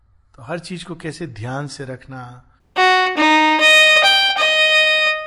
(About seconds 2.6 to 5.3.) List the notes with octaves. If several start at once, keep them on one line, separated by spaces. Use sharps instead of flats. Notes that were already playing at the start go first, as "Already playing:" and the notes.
F#4
D#4
D#5
G5
D#5